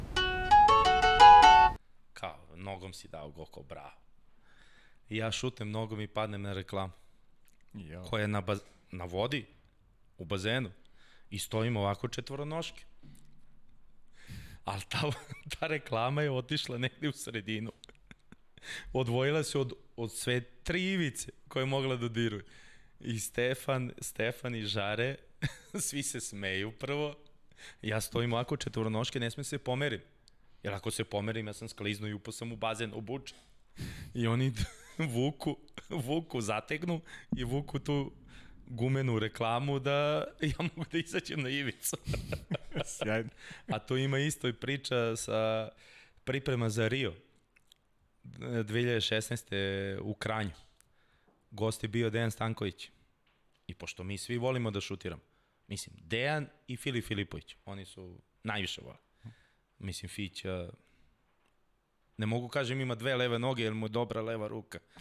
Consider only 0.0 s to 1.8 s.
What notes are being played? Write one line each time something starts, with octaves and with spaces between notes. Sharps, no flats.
F#4
G#4
A4 C#5
F#4 A4
F#4 A4
G#4 B4
F#4 A4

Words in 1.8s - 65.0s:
kao, nogom si dao go, kao bravo. I ja šutnem nogom i padnem na reklamu Ja. koja je na, baz, na vodi, u bazenu, i stojimo ovako četvoronoške. Ali ta, ta reklama je otišla negde u sredinu. Odvojila se od, od sve tri ivice koje je mogla da diruje. I Stefan, Stefan i Žare, svi se smeju prvo. Ja stojim ovako četvoronoške, ne smem se pomerim. Jer ako se pomerim, ja sam skliznu i upao sam u bazen obučen. I oni vuku, vuku, zategnu i vuku tu gumenu reklamu da ja mogu da izađem na ivicu. Sjajno. A to ima isto i priča sa priprema za Rio 2016. u Kranju. Gost je bio Dejan Stanković. I pošto mi svi volimo da šutiramo, mislim, Dejan i Filip Filipović, oni su najviše vole. Mislim, Fića, ne mogu kažem ima dve leve noge, jer mu je dobra leva ruka.